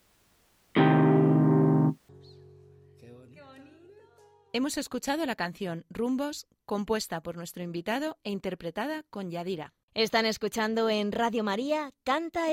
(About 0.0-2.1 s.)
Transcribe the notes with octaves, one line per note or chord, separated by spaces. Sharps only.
A2 C3 D#3 G4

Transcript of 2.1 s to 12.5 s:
Hemos escuchado la canción Rumbos, compuesta por nuestro invitado e interpretada con Yadira. Están escuchando en Radio María Canta